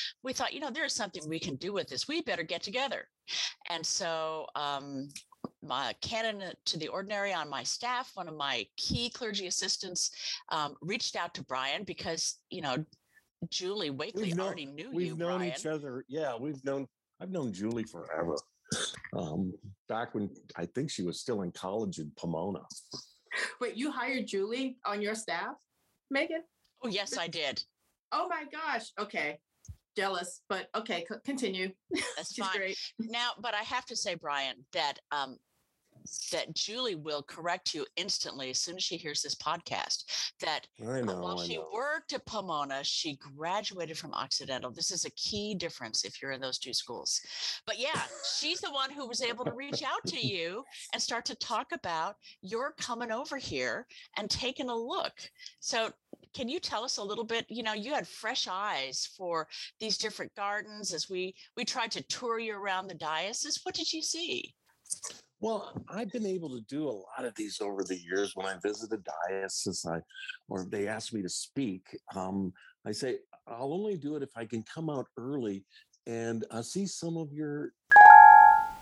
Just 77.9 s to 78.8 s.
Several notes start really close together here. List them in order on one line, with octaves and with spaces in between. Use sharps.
G#6 G#5 F#5 A5 F6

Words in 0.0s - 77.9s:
we thought, you know, there's something we can do with this. We better get together. And so, um, my canon to the ordinary on my staff, one of my key clergy assistants, um, reached out to Brian because, you know, Julie Wakely known, already knew we've you. We've known Brian. each other. Yeah, we've known I've known Julie forever. Um, back when I think she was still in college in Pomona. Wait, you hired Julie on your staff, Megan? Oh, yes, I did. Oh my gosh. Okay. Jealous, but okay, continue. That's fine. Great. Now, but I have to say, Brian, that um, that Julie will correct you instantly as soon as she hears this podcast. That I uh, know. while she worked at Pomona, she graduated from Occidental. This is a key difference if you're in those two schools. But yeah, she's the one who was able to reach out to you and start to talk about your coming over here and taking a look. So can you tell us a little bit you know you had fresh eyes for these different gardens as we we tried to tour you around the diocese what did you see Well, I've been able to do a lot of these over the years. When I visit a diocese, I or they ask me to speak, um, I say I'll only do it if I can come out early and uh, see some of your